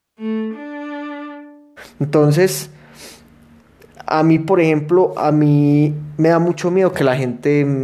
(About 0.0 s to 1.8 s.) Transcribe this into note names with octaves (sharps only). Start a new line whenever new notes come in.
A3
D4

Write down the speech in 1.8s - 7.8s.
Entonces, a mí, por ejemplo, a mí me da mucho miedo que la gente